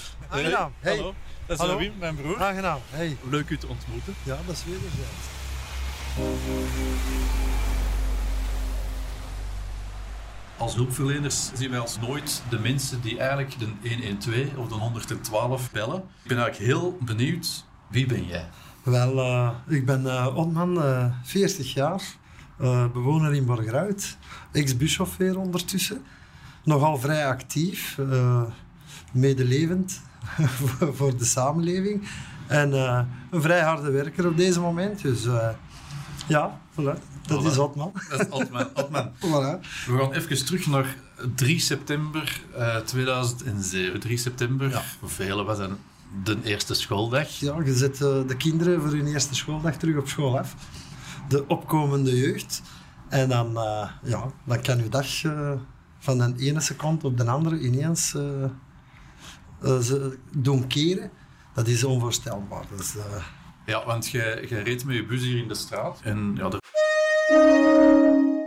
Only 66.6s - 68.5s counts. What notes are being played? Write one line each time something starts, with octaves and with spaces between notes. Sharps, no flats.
D#5
C#4 D#4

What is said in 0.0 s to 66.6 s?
Aangenaam. Hey. Hallo, dat is Hallo. Wim, mijn broer. Aangenaam. Hey. Leuk u te ontmoeten. Ja, dat is wederzijds. Als hulpverleners zien wij als nooit de mensen die eigenlijk de 112 of de 112 bellen. Ik ben eigenlijk heel benieuwd, wie ben jij? Wel, eh, ik ben eh Otman, eh 40 jaar, bewoner in Borgerhout, ex-buschauffeur ondertussen. Nogal vrij actief, medelevend voor- de samenleving. En een vrij harde werker op deze moment. Dus ja, voilà, dat Voilà. is Otman. Dat is Altman. Altman. Voilà. We gaan even terug naar 3 september eh, 2007. 3 september, voor velen was een, de eerste schooldag. Ja, je zet eh, de kinderen voor hun eerste schooldag terug op school af. De opkomende jeugd. En dan, eh, ja, dan kan je dag eh, van de ene seconde op de andere ineens eh, eh, doen keren. Dat is onvoorstelbaar. Dus, eh, Ja, want jij jij reed met je bus hier in de straat en ja, er